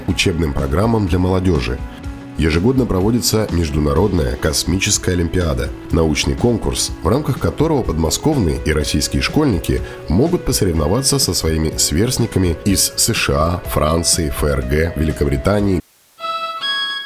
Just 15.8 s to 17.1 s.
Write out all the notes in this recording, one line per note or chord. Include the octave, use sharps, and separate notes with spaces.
E5 E6
C#6 G#6